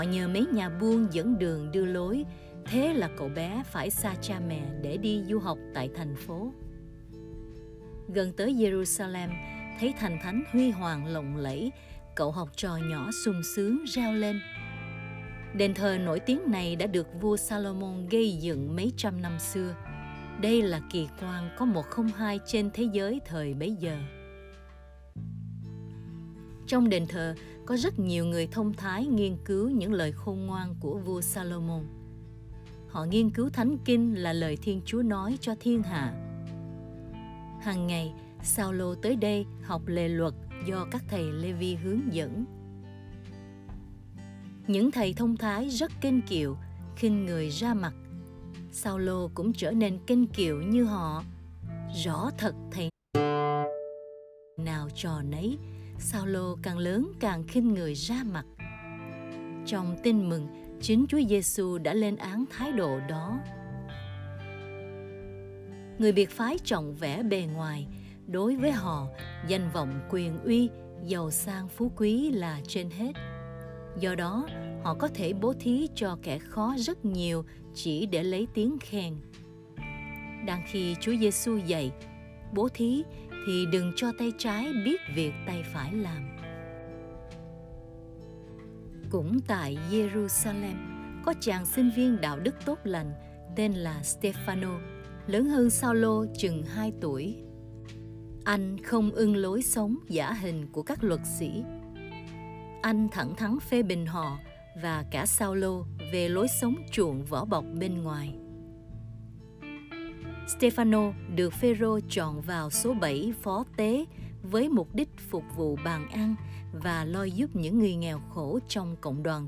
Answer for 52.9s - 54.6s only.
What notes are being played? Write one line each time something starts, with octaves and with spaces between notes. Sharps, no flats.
D3